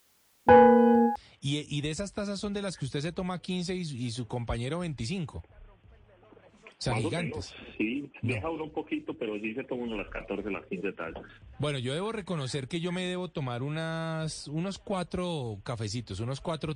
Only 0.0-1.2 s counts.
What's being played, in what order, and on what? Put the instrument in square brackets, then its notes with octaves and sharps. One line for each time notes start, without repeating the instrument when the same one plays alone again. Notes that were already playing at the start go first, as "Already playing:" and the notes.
[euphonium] A#3 [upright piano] B4 [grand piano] G#5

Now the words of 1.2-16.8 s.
Y, y de esas tazas son de las que usted se toma 15 y, su- y su compañero 25. O sea, gigantes. menos, sí, deja uno un poquito, pero sí se toma uno las 14, las 15 tazas. Bueno, yo debo reconocer que yo me debo tomar unas, unos cuatro cafecitos, unos cuatro